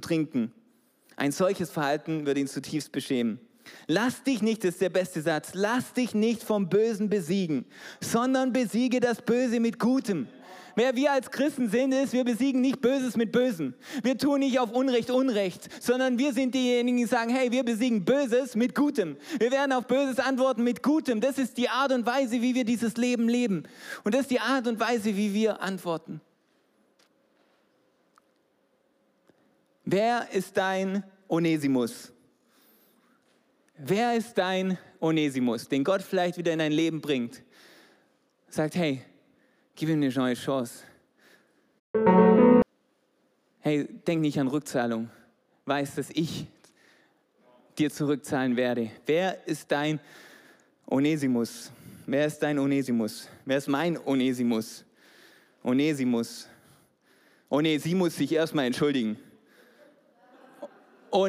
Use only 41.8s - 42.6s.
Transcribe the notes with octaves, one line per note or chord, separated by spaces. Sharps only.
A3
F#3
A3
B3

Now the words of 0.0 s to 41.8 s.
trinken. Ein solches Verhalten wird ihn zutiefst beschämen. Lass dich nicht, ist der beste Satz, lass dich nicht vom Bösen besiegen, sondern besiege das Böse mit Gutem. Wer wir als Christen sind, ist, wir besiegen nicht Böses mit Bösen. Wir tun nicht auf Unrecht Unrecht, sondern wir sind diejenigen, die sagen, hey, wir besiegen Böses mit Gutem. Wir werden auf Böses antworten mit Gutem. Das ist die Art und Weise, wie wir dieses Leben leben. Und das ist die Art und Weise, wie wir antworten. Wer ist dein Onesimus? Wer ist dein Onesimus, den Gott vielleicht wieder in dein Leben bringt? Sagt, hey, gib ihm eine neue Chance.